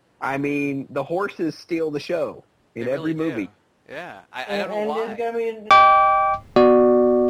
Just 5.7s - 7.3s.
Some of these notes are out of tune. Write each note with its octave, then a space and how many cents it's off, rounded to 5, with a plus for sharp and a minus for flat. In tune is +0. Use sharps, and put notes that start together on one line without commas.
D#5 +0 G5 +0 D6 -25
B3 +0 F#4 +0 D5 +20